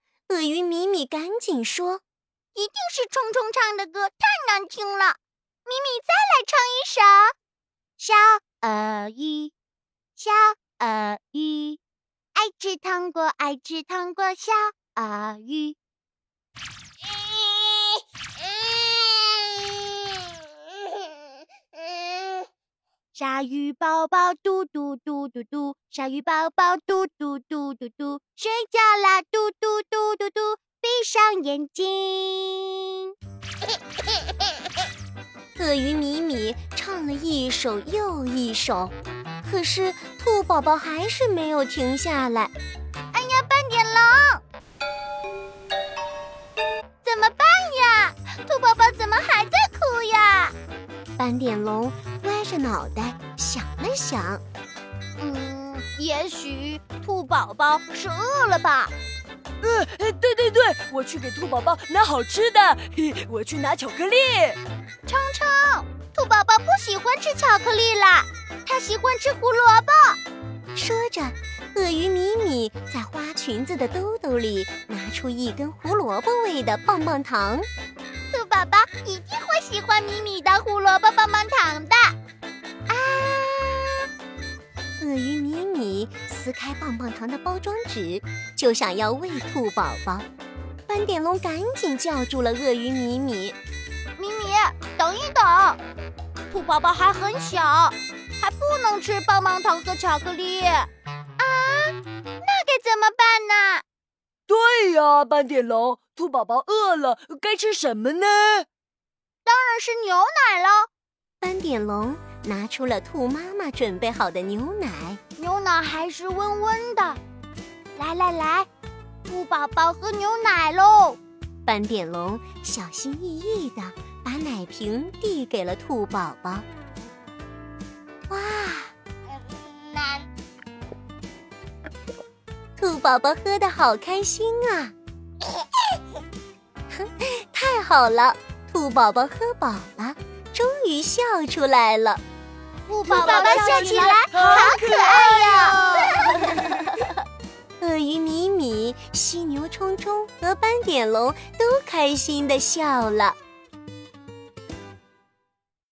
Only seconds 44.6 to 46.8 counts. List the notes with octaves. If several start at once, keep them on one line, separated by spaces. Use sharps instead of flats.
D5 G#5 F6 D#7
G4
D5 E5 G5 G#6 F7
A#5 C#6
A4 D#5 A5 A6 F7